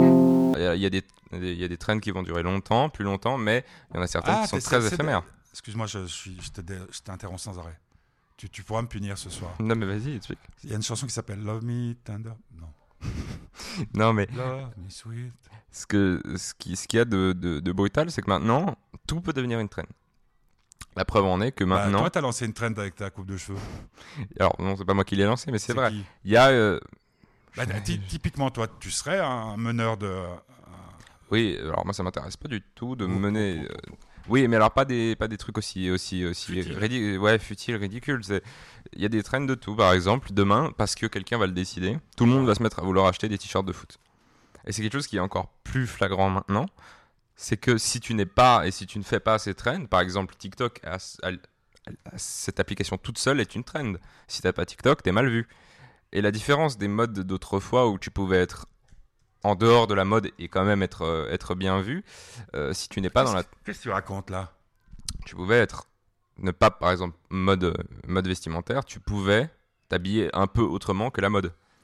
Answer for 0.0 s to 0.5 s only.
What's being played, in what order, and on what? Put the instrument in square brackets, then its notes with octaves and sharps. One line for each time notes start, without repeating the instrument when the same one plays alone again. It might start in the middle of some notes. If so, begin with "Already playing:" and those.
Already playing: [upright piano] C3 F3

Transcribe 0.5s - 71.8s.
Il y a, des, il y a des trends qui vont durer longtemps, plus longtemps, mais il y en a certaines Ah, qui sont très éphémères. Excuse-moi, je, je t'interromps sans arrêt. Tu, tu pourras me punir ce soir. Non, mais vas-y, explique. Il y a une chanson qui s'appelle Love Me Tender. Non. Non, mais Love Me Sweet. ce que ce qui ce qu'il y a de, de, de brutal, c'est que maintenant tout peut devenir une trend. La preuve en est que Bah, maintenant, toi, t'as lancé une trend avec ta coupe de cheveux. alors non, c'est pas moi qui l'ai lancé, mais c'est vrai. Il y a euh, Bah, ty- typiquement, toi, tu serais un meneur de. oui, alors moi ça m'intéresse pas du tout de Oh, mener. oh, oh, euh, oui, mais alors pas des pas des trucs aussi aussi aussi ridi- ouais futiles, ridicules. C'est il y a des trends de tout. Par exemple, demain, parce que quelqu'un va le décider, tout le monde va se mettre à vouloir acheter des t-shirts de foot. Et c'est quelque chose qui est encore plus flagrant maintenant. C'est que si tu n'es pas et si tu ne fais pas ces trends, par exemple TikTok a, a- a- cette application toute seule est une trend. Si t'as pas TikTok, t'es mal vu. Et la différence des modes d'autrefois où tu pouvais être en dehors de la mode et quand même être euh, être bien vu, euh, si tu n'es pas dans la, Qu'est-ce que tu racontes là? Tu pouvais être ne pas par exemple mode mode vestimentaire, tu pouvais t'habiller un peu autrement que la mode.